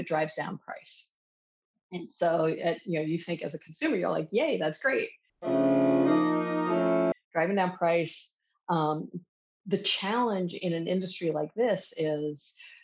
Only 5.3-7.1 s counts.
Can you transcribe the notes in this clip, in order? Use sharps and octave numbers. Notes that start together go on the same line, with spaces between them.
C#3 F3 A3 D4 F4
F3 A#3 D#4
F3 A3 C#4 E4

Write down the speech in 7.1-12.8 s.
driving down price." Um, the challenge in an industry like this is